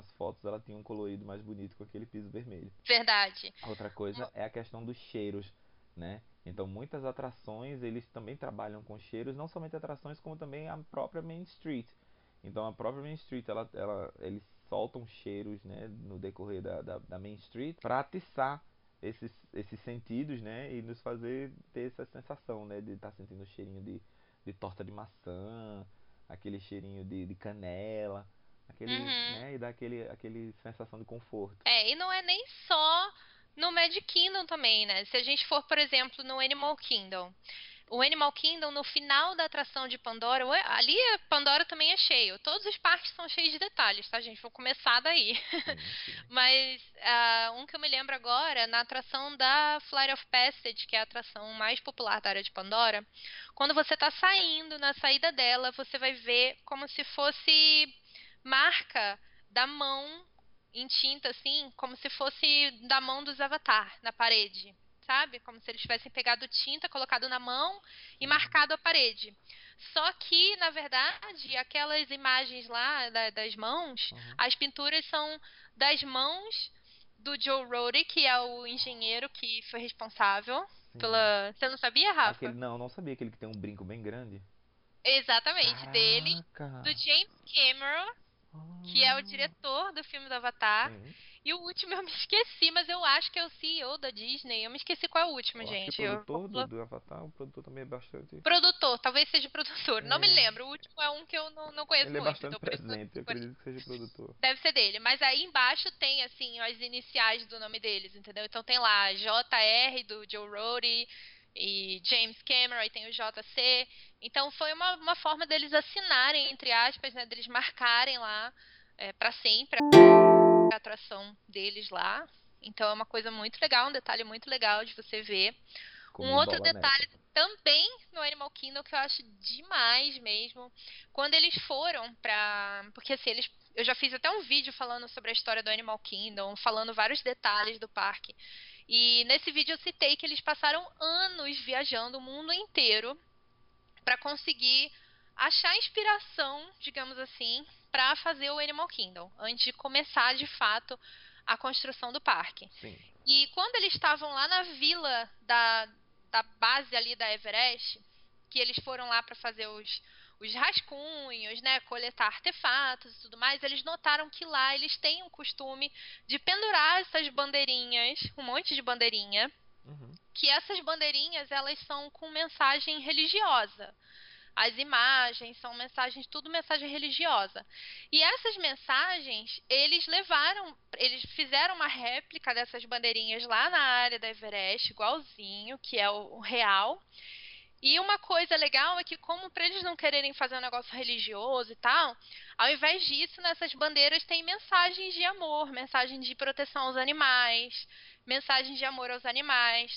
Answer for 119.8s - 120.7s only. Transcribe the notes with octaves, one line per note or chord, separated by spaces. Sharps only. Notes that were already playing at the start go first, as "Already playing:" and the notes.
Already playing: D4
F3 A3 E4 G4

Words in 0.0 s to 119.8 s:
as fotos ela tinham um colorido mais bonito com aquele piso vermelho. Verdade. Outra coisa é a questão dos cheiros, né? Então muitas atrações eles também trabalham com cheiros, não somente atrações como também a própria Main Street. Então a própria Main Street, ela, ela, eles soltam cheiros né, no decorrer da, da, da Main Street para atiçar esses, esses sentidos né, e nos fazer ter essa sensação né, de estar tá sentindo o cheirinho de, de torta de maçã, aquele cheirinho de, de canela. Aquele, uhum. né, e dá aquele, aquele sensação de conforto. É, e não é nem só no Magic Kingdom também, né? Se a gente for, por exemplo, no Animal Kingdom, o Animal Kingdom, no final da atração de Pandora, ali Pandora também é cheio. Todos os parques são cheios de detalhes, tá, gente? Vou começar daí. Mas uh, um que eu me lembro agora, na atração da Flight of Passage, que é a atração mais popular da área de Pandora, quando você está saindo, na saída dela, você vai ver como se fosse marca da mão em tinta, assim, como se fosse da mão dos Avatar na parede sabe? Como se eles tivessem pegado tinta, colocado na mão e uhum. marcado a parede. Só que, na verdade, aquelas imagens lá da, das mãos, uhum. as pinturas são das mãos do Joe Rohde, que é o engenheiro que foi responsável Sim. pela. Você não sabia, Rafa? Aquele, não, não sabia aquele que tem um brinco bem grande. Exatamente, Caraca. dele, do James Cameron, que é o diretor do filme do Avatar. Sim. E o último eu me esqueci, mas eu acho que é o CEO da Disney. Eu me esqueci qual é o último, eu gente. O produtor eu... do, do, Avatar, o produtor também é bastante. Produtor, talvez seja produtor. É. Não me lembro. O último é um que eu não, não conheço Ele muito. Ele é bastante então presente, eu acredito que seja produtor. Deve ser dele. Mas aí embaixo tem, assim, as iniciais do nome deles, entendeu? Então tem lá JR do Joe Rohde e James Cameron, aí tem o JC. Então foi uma, uma forma deles assinarem, entre aspas, né? Deles marcarem lá é, para sempre